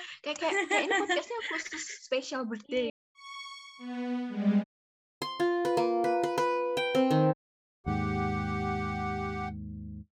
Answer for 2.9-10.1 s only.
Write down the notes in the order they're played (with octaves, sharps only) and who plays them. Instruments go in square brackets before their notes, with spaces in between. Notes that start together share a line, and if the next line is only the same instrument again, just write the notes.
[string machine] C#6
B3
G3 G#3
[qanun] C6
F4
B4
A#3
B4
B4
B4
G5
C4
D#3
[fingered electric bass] D#2 G#2 [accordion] G4 F#5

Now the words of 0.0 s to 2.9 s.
kayak kayak kayak ini podcastnya khusus special birthday